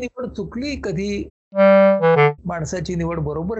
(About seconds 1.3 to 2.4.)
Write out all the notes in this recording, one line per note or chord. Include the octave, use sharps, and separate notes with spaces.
G3
E3
D3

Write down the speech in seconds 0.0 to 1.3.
निवड चुकली कधी